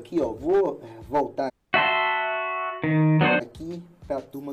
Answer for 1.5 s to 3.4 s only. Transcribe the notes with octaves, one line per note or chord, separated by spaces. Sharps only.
F#4 E5 A5 C6
D#3
F#3 B3 D4 F#4 C5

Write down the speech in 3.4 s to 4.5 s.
aqui para a turma